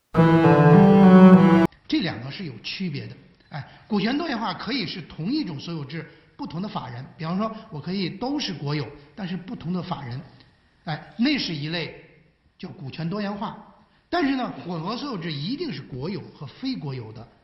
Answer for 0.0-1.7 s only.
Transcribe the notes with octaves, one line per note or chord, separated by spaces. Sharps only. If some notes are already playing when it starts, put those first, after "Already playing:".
E3
D3
G3
F#3
E3